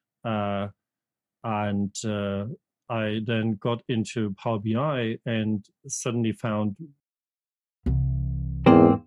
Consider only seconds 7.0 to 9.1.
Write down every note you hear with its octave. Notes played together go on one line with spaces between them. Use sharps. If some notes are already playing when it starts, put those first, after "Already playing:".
C2 E3
E2 G#2 A#3 C4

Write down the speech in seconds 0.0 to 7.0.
Uh, and I then got into Power BI and suddenly found,